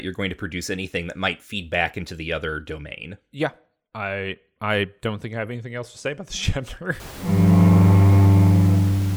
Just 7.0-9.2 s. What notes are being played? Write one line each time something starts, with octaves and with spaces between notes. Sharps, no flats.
G2 E3 F3